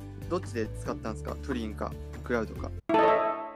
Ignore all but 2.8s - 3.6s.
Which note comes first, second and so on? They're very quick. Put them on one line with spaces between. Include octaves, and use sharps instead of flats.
E4 A4 D#5 C#5 E5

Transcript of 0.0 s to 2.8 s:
どっちで使ったんですか？プリンか、クラウドか？